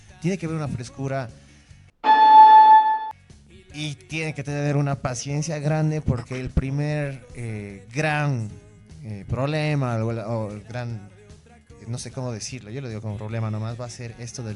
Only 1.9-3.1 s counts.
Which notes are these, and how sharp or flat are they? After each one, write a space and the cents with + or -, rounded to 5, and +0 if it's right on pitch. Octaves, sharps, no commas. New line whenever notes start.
A5 -20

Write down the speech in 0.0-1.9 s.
Tiene que ver una frescura